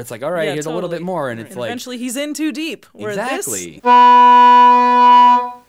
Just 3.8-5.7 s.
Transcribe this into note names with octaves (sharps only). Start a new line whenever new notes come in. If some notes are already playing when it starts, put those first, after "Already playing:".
B3 B4